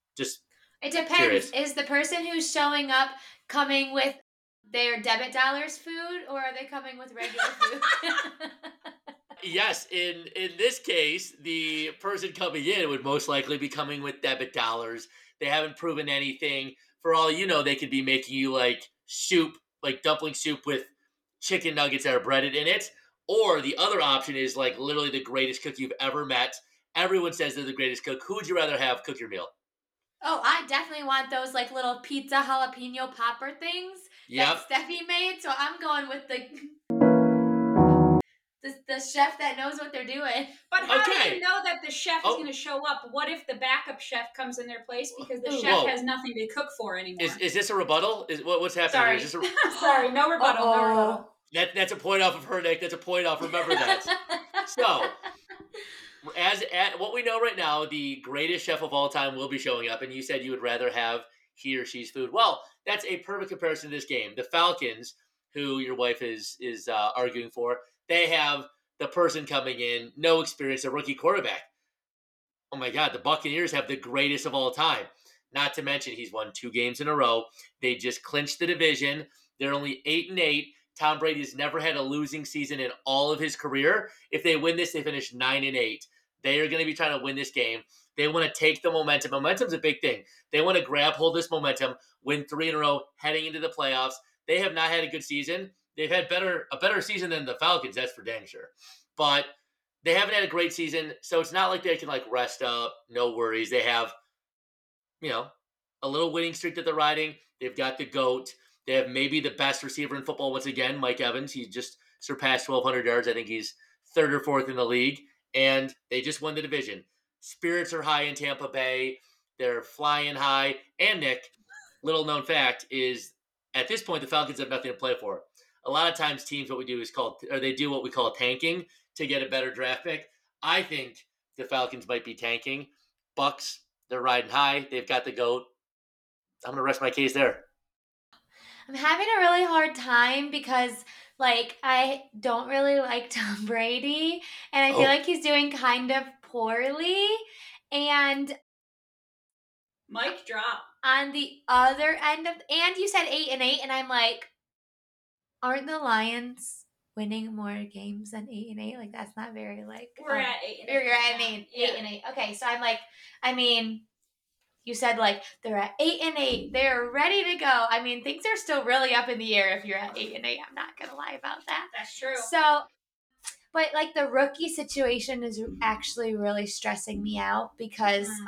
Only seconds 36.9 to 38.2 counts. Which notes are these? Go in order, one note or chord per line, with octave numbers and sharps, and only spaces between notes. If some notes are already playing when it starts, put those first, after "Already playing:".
Already playing: E3 A#3 C#4
E3 A#3 C#4 E4 B4
E2 D#3 F#3 B3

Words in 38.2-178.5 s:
the, the chef that knows what they're doing. But how Okay. do you know that the chef Oh. is going to show up? What if the backup chef comes in their place because the chef Whoa. has nothing to cook for anymore? Is, is this a rebuttal? Is what, what's happening? Sorry, Here? Is this a, sorry, no rebuttal, no rebuttal. that that's a point off of her, Nick. That's a point off. Remember that. so, as at what we know right now, the greatest chef of all time will be showing up, and you said you would rather have he or she's food. Well, that's a perfect comparison to this game. The Falcons, who your wife is is uh, arguing for, they have the person coming in, no experience, a rookie quarterback. Oh my God, the Buccaneers have the greatest of all time. Not to mention, he's won two games in a row. They just clinched the division. They're only eight and eight. Tom Brady's never had a losing season in all of his career. If they win this, they finish nine and eight. They are going to be trying to win this game. They want to take the momentum. Momentum's a big thing. They want to grab hold this momentum, win three in a row, heading into the playoffs. They have not had a good season. They've had better a better season than the Falcons, that's for damn sure. But they haven't had a great season, so it's not like they can like rest up, no worries. They have, you know, a little winning streak that they're riding. They've got the goat. They have maybe the best receiver in football once again, Mike Evans. He just surpassed 1,200 yards. I think he's third or fourth in the league, and they just won the division. Spirits are high in Tampa Bay. They're flying high. And Nick, little known fact is at this point the Falcons have nothing to play for. A lot of times teams what we do is called or they do what we call tanking to get a better draft pick. I think the Falcons might be tanking. Bucks, they're riding high. They've got the goat. I'm gonna rest my case there. I'm having a really hard time because like I don't really like Tom Brady and I feel Oh. like he's doing kind of poorly and Mic drop. on the other end of and you said 8 and 8 and I'm like aren't the Lions winning more games than 8 and 8 like that's not very like We're um, at eight. and You're, eight you're now. I mean, Yeah. eight and eight. Okay, so I'm like, I mean, you said like they're at eight and eight. They're ready to go. I mean, things are still really up in the air if you're at eight and eight. I'm not gonna lie about that. That's true. So, but like the rookie situation is actually really stressing me out because Mm.